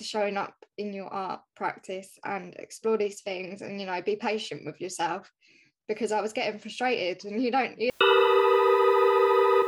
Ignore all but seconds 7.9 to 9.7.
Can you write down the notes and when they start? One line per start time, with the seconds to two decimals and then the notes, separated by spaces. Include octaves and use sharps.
8.01 G4 A#4 B4 A5 B5 D#6